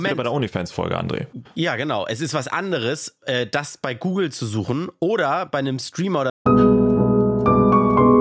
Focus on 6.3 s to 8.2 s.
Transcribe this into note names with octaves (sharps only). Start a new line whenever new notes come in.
C2 B2 G#3 B3 D#6
C2 B2 G#3 B3
C2 B2 G#3 B3 D6
C#6
B2 G#3 B3 C6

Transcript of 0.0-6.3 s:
wieder bei der OnlyFans-Folge, André. Ja, genau. Es ist was anderes, äh, das bei Google zu suchen oder bei einem Streamer oder